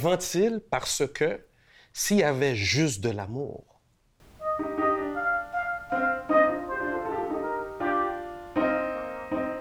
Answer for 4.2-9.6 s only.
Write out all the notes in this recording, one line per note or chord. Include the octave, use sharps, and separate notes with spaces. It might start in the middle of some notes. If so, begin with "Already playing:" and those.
D#5
D#4 G4
D#4 G4 D#5
D4
F5
F5
C4 F5
C4 D#4 D#5
D4 F4
G4 C5
D4 F4
F4 A4
F4 A4
G4
F4 A4
D#4 G4
A#4
D4 F4 G4
C4 D#4 F4
A#3
C4 D#4